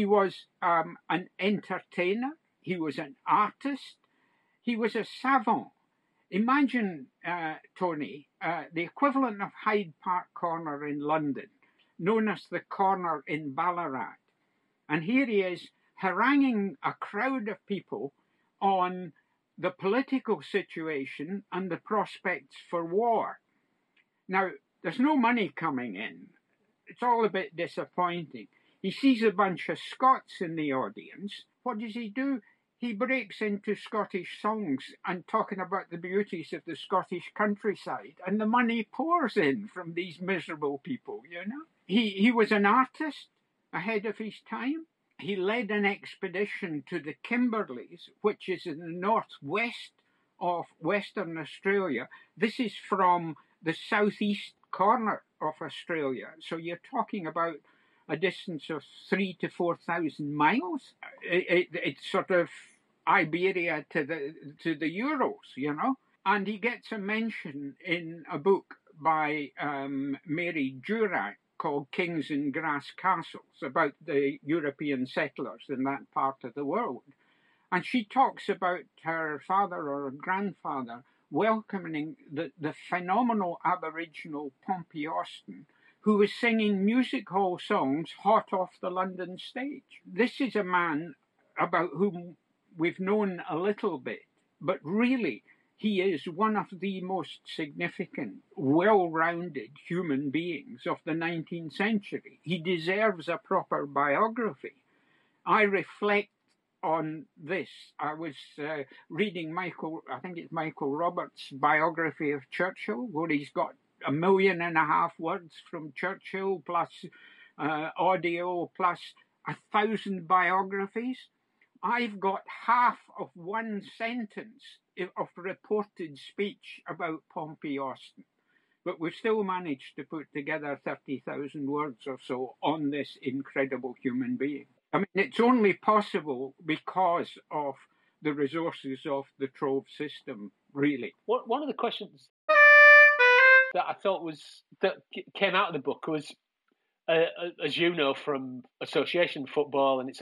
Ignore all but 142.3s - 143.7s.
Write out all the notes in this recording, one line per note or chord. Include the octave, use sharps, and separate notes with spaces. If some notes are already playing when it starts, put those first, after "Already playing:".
D#5
D5
B4
C5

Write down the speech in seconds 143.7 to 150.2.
that I thought was that came out of the book was, uh, as you know from association football, and it's